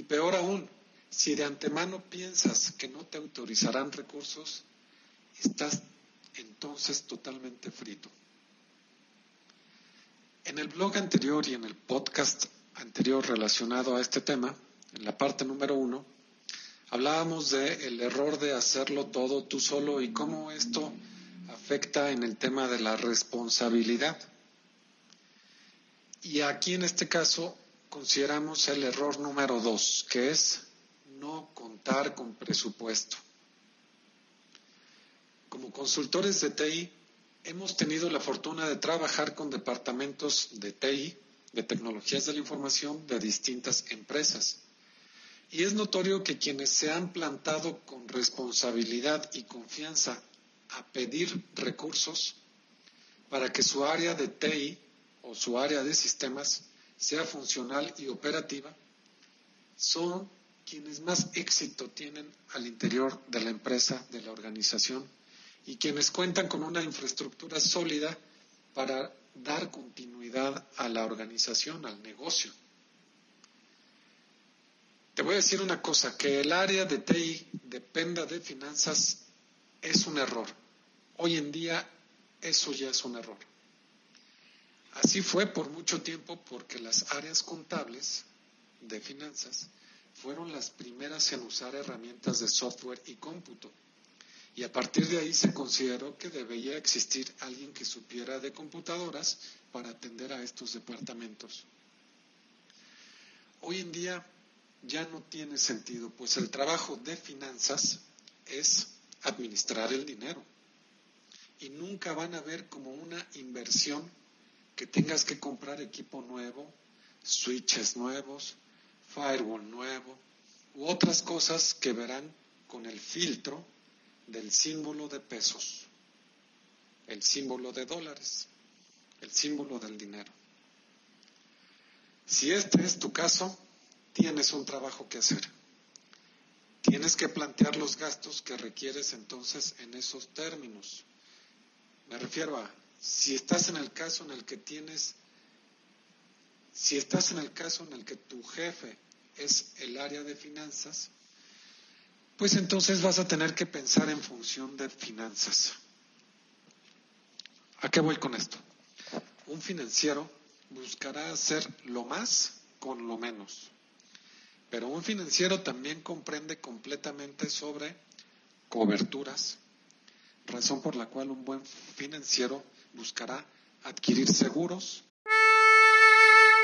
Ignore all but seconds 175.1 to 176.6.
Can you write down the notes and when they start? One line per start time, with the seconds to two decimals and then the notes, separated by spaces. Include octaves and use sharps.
175.28 A4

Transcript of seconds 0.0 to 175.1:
peor aún, si de antemano piensas que no te autorizarán recursos, estás entonces totalmente frito. En el blog anterior y en el podcast anterior relacionado a este tema, en la parte número uno, hablábamos del el error de hacerlo todo tú solo y cómo esto afecta en el tema de la responsabilidad. Y aquí en este caso consideramos el error número dos, que es no contar con presupuesto. Como consultores de TI, hemos tenido la fortuna de trabajar con departamentos de TI, de tecnologías de la información, de distintas empresas. Y es notorio que quienes se han plantado con responsabilidad y confianza a pedir recursos para que su área de TI o su área de sistemas sea funcional y operativa, son quienes más éxito tienen al interior de la empresa, de la organización, y quienes cuentan con una infraestructura sólida para dar continuidad a la organización, al negocio. Te voy a decir una cosa, que el área de TI dependa de finanzas es un error. Hoy en día eso ya es un error. Así fue por mucho tiempo porque las áreas contables de finanzas fueron las primeras en usar herramientas de software y cómputo. Y a partir de ahí se consideró que debía existir alguien que supiera de computadoras para atender a estos departamentos. Hoy en día ya no tiene sentido, pues el trabajo de finanzas es administrar el dinero. Y nunca van a ver como una inversión que tengas que comprar equipo nuevo, switches nuevos, firewall nuevo, u otras cosas que verán con el filtro del símbolo de pesos, el símbolo de dólares, el símbolo del dinero. Si este es tu caso, tienes un trabajo que hacer. Tienes que plantear los gastos que requieres entonces en esos términos. Me refiero a, si estás en el caso en el que tienes, si estás en el caso en el que tu jefe es el área de finanzas, pues entonces vas a tener que pensar en función de finanzas. ¿A qué voy con esto? Un financiero buscará hacer lo más con lo menos. Pero un financiero también comprende completamente sobre coberturas, razón por la cual un buen financiero buscará adquirir seguros